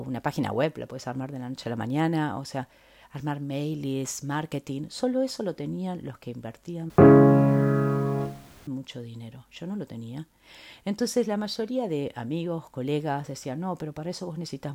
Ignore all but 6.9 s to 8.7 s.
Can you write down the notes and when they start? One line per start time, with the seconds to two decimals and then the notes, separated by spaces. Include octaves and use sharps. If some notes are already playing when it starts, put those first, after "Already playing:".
6.98 C#3 E3 G#3 C#4 E4